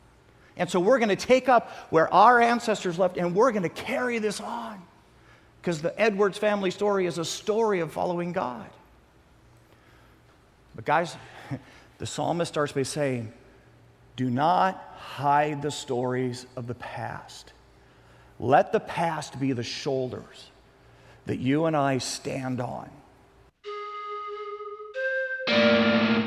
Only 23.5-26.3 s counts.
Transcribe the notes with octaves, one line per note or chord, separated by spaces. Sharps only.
G#4
C5
A2 A#3 D5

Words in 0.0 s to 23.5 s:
And so we're going to take up where our ancestors left and we're going to carry this on. Because the Edwards family story is a story of following God. But, guys, the psalmist starts by saying, Do not hide the stories of the past. Let the past be the shoulders that you and I stand on